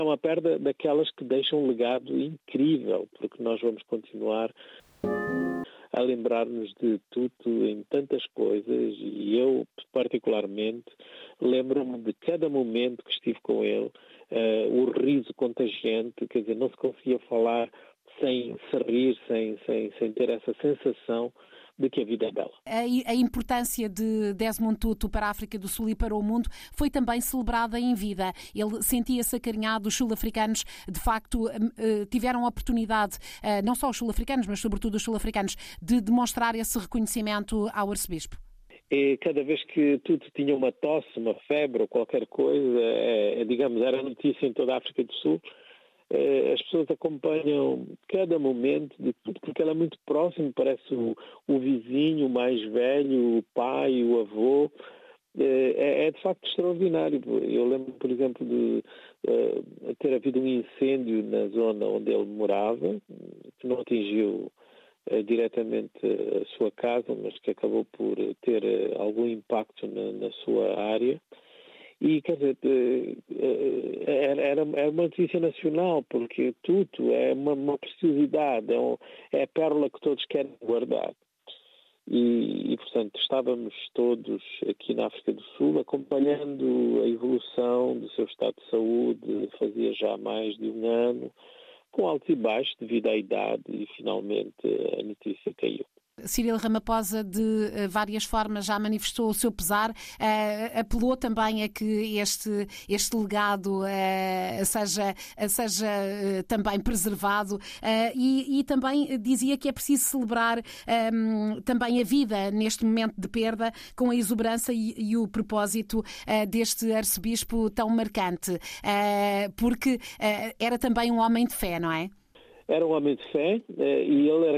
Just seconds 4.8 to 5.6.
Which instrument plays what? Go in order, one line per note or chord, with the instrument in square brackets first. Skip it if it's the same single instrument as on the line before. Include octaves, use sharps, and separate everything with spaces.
[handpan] G3 A#3 C#4 F4 G#4 D5
E3 C4
F4